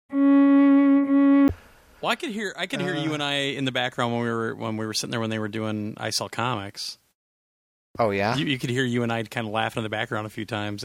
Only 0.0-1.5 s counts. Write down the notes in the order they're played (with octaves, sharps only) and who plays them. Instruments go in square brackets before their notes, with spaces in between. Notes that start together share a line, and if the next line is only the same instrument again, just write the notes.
[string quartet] C#4
C#4